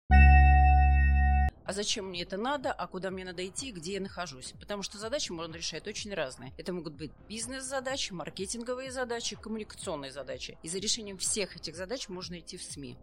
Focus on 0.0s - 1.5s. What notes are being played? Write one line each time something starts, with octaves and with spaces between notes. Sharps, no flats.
C#2 F#5 A#6 E7